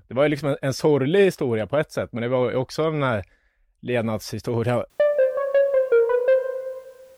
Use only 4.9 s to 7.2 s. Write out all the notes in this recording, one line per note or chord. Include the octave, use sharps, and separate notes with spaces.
D5
C5
C#5
C#5
C5
A#4
B4
C5